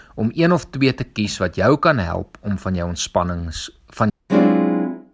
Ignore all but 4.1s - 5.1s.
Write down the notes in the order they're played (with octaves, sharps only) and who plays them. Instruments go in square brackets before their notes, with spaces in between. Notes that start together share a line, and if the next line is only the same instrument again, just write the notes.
[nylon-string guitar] F#3 G#3 C4 D4 E4 F4